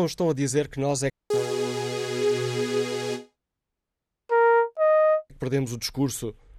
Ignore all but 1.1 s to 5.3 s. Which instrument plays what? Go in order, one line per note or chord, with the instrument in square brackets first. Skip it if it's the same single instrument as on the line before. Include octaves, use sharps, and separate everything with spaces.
[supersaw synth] B2 G#4
[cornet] A#4
D#5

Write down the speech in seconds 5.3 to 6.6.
que perdemos o discurso,